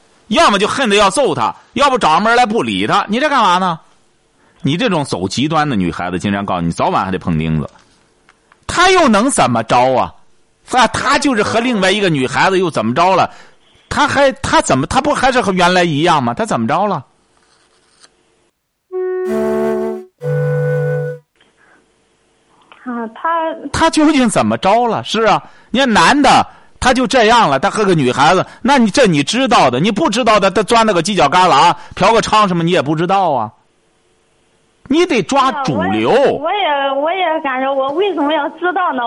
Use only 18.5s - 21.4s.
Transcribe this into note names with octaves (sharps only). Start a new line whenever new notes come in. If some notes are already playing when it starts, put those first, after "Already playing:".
F#4
A3
D3 B4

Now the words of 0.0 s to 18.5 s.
要么就恨得要揍他，要不找门来不理他。你这干嘛呢？你这种走极端的女孩子，竟然告诉你，早晚还得碰钉子。他又能怎么着啊？啊，他就是和另外一个女孩子又怎么着了？他还他怎么他不还是和原来一样吗？他怎么着了？